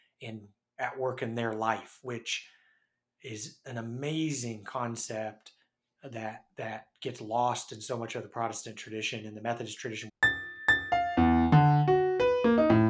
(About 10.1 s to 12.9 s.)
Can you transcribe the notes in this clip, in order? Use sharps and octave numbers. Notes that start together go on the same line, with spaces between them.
A6
A6
F5
E2
D3
F#4
B4
A#3
D#4
A2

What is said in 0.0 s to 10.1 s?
and at work in their life, which is an amazing concept that that gets lost in so much of the Protestant tradition and the Methodist tradition.